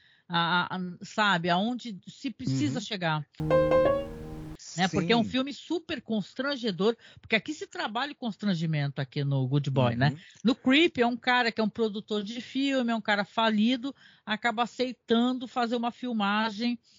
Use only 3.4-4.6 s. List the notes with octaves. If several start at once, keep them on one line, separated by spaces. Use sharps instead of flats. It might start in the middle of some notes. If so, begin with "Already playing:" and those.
Already playing: D#2 D#3
C5
C5
C#5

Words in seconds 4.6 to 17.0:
né? Sim. Porque é um filme super constrangedor, porque aqui se trabalha o constrangimento aqui no Good Boy, né? uhum. né? No Creep é um cara que é um produtor de filme, é um cara falido, acaba aceitando fazer uma filmagem